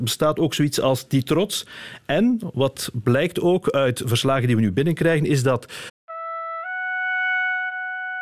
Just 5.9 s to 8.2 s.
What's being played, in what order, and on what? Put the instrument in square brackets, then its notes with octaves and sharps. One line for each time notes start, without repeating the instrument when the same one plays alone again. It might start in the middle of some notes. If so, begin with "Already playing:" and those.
[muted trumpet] E5
F#5
F#5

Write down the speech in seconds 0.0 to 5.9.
bestaat ook zoiets als die trots. En wat blijkt ook uit verslagen die we nu binnenkrijgen, is dat